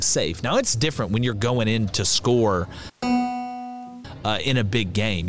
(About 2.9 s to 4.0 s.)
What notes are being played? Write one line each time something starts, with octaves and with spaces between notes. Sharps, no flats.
B3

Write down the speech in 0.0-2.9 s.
safe. Now it's different when you're going in to score